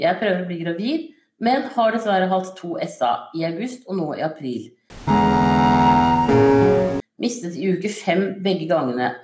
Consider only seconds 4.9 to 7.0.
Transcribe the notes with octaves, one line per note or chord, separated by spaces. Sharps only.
E2 D3 G#3 A#5
A#2 C#3 A#3
F#3 C4 C#4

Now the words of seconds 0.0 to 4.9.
Jeg prøver å bli gravid, men har dessverre hatt to SA i august og nå i april.